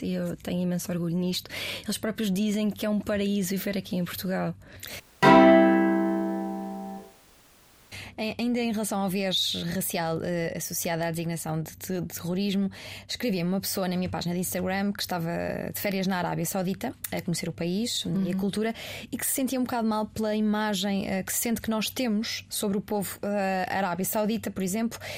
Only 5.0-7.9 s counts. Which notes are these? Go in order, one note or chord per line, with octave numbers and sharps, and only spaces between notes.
G3 A3 C4 E4